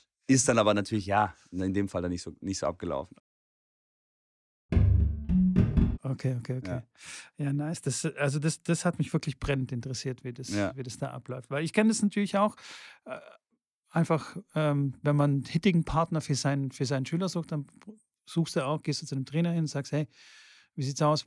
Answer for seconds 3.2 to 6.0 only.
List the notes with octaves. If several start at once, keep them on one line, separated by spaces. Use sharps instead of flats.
D2 G2
A3
F#3
A2 D3
B3 C4